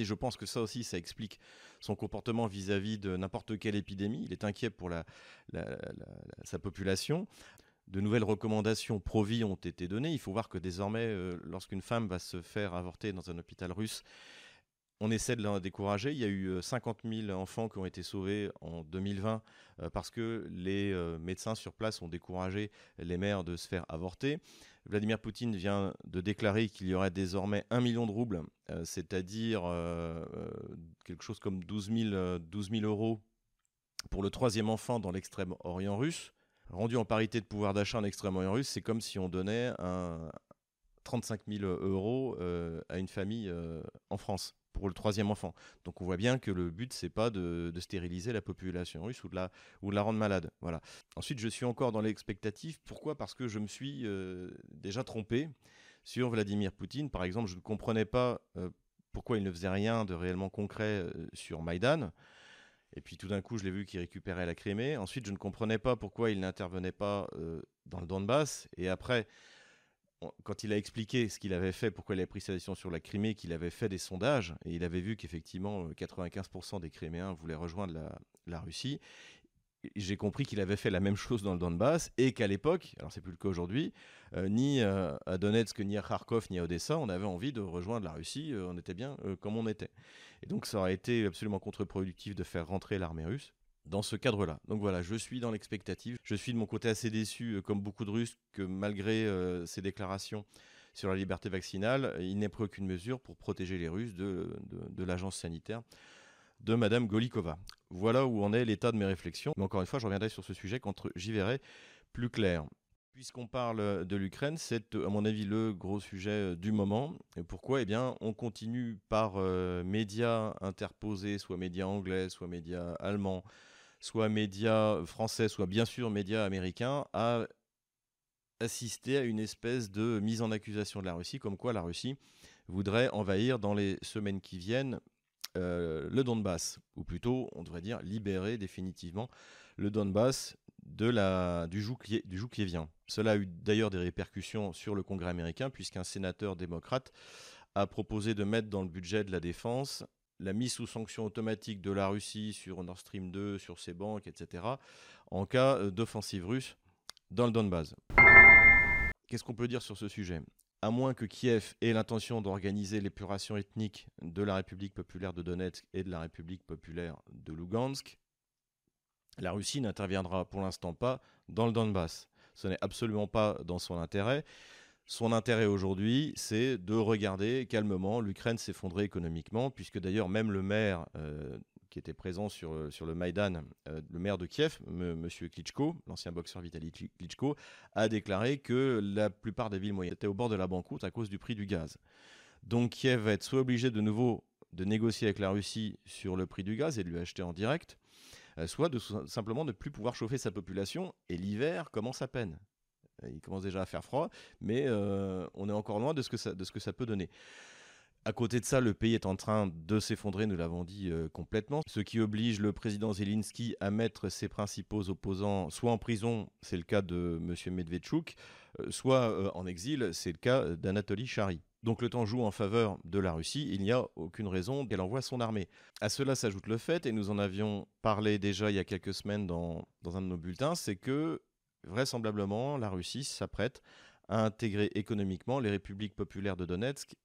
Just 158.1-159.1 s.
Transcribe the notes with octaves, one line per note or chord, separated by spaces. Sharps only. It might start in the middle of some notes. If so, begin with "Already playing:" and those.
C7
A6
C7